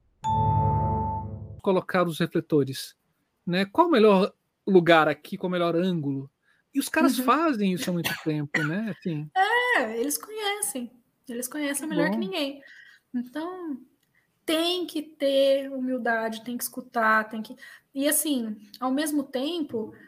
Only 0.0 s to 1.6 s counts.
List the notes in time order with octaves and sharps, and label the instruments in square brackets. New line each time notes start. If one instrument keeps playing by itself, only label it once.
[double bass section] G1 D2 A2 [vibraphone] A5